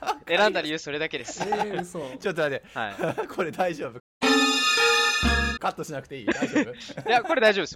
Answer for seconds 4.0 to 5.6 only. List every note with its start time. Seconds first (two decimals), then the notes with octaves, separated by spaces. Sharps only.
4.23 C4 C#4 A4 D#6 F6 A6
4.77 A#4 G#5
5.23 C#2 A#3 G#6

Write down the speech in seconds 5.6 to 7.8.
カットしなくていい？大丈夫？いや、これ大丈夫です。